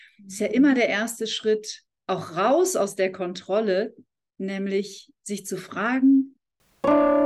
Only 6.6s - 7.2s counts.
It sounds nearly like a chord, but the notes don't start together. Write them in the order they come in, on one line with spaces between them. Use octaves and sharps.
C#5 D4 E4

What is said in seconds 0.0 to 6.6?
Ist ja immer der erste Schritt, auch raus aus der Kontrolle, nämlich sich zu fragen,